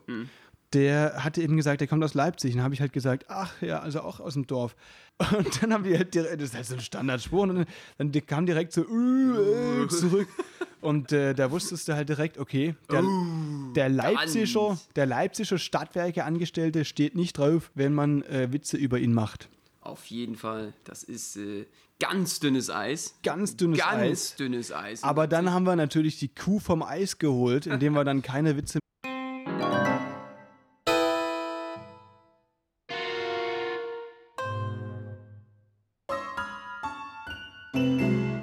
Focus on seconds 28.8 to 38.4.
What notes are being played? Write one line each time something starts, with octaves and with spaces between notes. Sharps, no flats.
C4 D#7
E3 F#3 G#3 C#4
B2 D4 D#5 F5 G5 C#6
C2 G#2 D5 B5 G6
C#3 C4 A5 E6 B6
E4 A4 B4 G5 D#6
F4 F#4 A#4
G#2 B2 C5
C#5 C6 C#6 D#6 E6 A#6
B5 D#6 F6 G#6
A5 C#6
F#6 F7
F1 C3 C4 B4 E7 F#7
C2 F#3 G#3 C7 E7